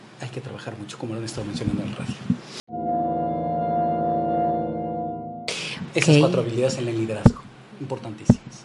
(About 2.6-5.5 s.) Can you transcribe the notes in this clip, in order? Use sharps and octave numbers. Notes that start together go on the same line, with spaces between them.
D#2 A2 D3 E3 B3 F5